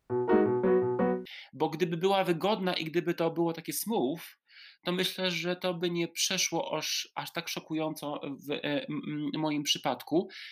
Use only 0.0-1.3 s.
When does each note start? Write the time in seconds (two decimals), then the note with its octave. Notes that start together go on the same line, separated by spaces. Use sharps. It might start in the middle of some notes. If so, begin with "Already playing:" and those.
0.10 B2
0.28 G#3 D#4 F#4 A#4
0.45 B2
0.63 F#3 B3 F#4
0.81 B2
0.99 F#3 B3 F#4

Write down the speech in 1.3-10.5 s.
Bo gdyby była wygodna i gdyby to było takie smooth, to myślę, że to by nie przeszło aż, aż tak szokująco w e, moim przypadku.